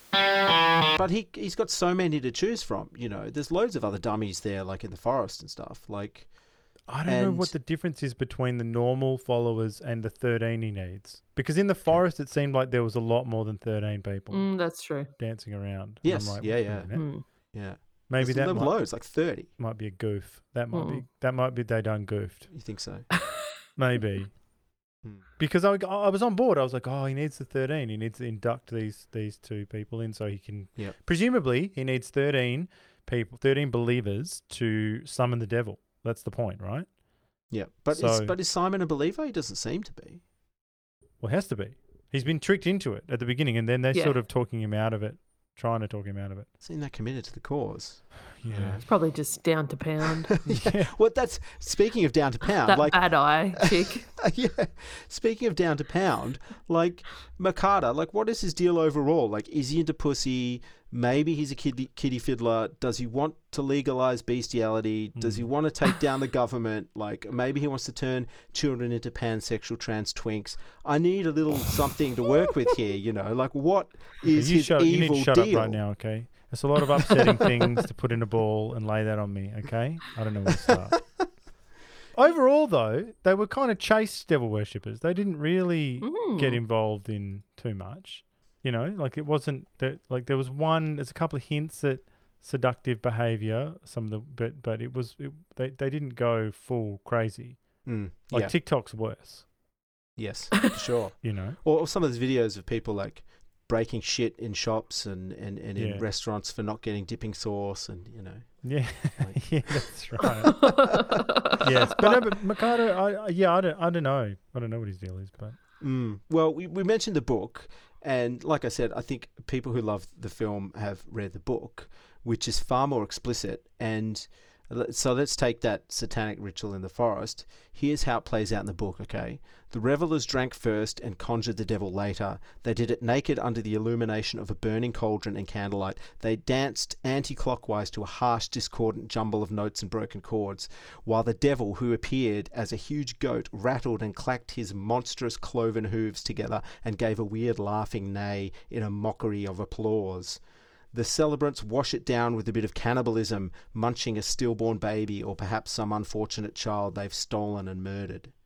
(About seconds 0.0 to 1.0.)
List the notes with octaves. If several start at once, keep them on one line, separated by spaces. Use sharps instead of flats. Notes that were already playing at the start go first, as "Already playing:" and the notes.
G3
E3
D#3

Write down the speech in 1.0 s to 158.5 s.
but he he's got so many to choose from. You know, there's loads of other dummies there, like in the forest and stuff. Like I don't know what the difference is between the normal followers and the thirteen he needs. Because in the forest, it seemed like there was a lot more than thirteen people Mm, that's true. dancing around. Yes, like, yeah, yeah. Mm. yeah, Maybe There's that there were might, loads, like thirty. might be a goof. That might be Mm. that might be they done goofed. You think so? Maybe. Hmm. Because I, I was on board. I was like, oh, he needs the 13. He needs to induct these these two people in so he can. Yep. Presumably, he needs 13 people, 13 believers to summon the devil. That's the point, right? Yeah, but is, but is Simon a believer? He doesn't seem to be. Well, it has to be. He's been tricked into it at the beginning, and then they're Yeah. sort of talking him out of it, trying to talk him out of it. Seem that committed to the cause. Yeah. It's probably just down to pound. yeah. Well, that's speaking of down to pound. that like bad eye chick. yeah. Speaking of down to pound, like Mocata, like what is his deal overall? Like, is he into pussy? Maybe he's a kiddie, kiddie fiddler. Does he want to legalize bestiality? Does he Mm. want to take down the government? Like, maybe he wants to turn children into pansexual trans twinks. I need a little something to work with here, you know? Like, what is you, his shut, you need to shut deal? up right now, okay? There's a lot of upsetting things to put in a ball and lay that on me, okay? I don't know where to start. Overall, though, they were kind of chase devil worshippers. They didn't really get Mm. involved in too much. You know, like it wasn't that. Like there was one. There's a couple of hints at seductive behavior. Some of the, but but it was it, they they didn't go full crazy. Mm, Like yeah. TikTok's worse. yes, for sure. You know. Or, or some of those videos of people like breaking shit in shops and, and, and Yeah. in restaurants for not getting dipping sauce and you know. Yeah, Like- yeah, that's right. yes, but no, but Mocata, I, I yeah, I don't, I don't know, I don't know what his deal is, but Mm. Well, we, we mentioned the book, and like I said, I think people who love the film have read the book, which is far more explicit. And so let's take that satanic ritual in the forest. Here's how it plays out in the book, okay? The revelers drank first and conjured the devil later. They did it naked under the illumination of a burning cauldron and candlelight. They danced anti clockwise to a harsh, discordant jumble of notes and broken chords, while the devil, who appeared as a huge goat, rattled and clacked his monstrous cloven hooves together and gave a weird laughing neigh in a mockery of applause. The celebrants wash it down with a bit of cannibalism, munching a stillborn baby or perhaps some unfortunate child they've stolen and murdered.